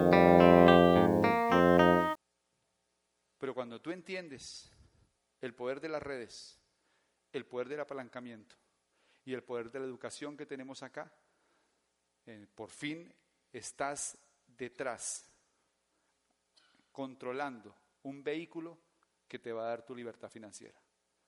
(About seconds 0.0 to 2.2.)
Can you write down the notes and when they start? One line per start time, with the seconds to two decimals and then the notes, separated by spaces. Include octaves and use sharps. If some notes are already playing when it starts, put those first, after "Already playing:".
Already playing: F2 D#3
0.13 G3
0.40 C4
0.68 G4
0.96 G#2
1.24 A#3
1.52 F2 C4
1.79 D#4